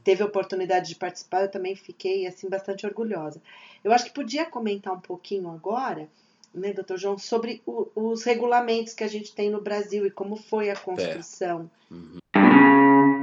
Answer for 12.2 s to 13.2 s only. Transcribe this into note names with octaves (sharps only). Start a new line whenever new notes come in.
G2
B2
C#3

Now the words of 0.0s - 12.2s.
teve a oportunidade de participar, eu também fiquei assim bastante orgulhosa. Eu acho que podia comentar um pouquinho agora né, doutor João, sobre o, os regulamentos que a gente tem no Brasil e como foi a construção uhum.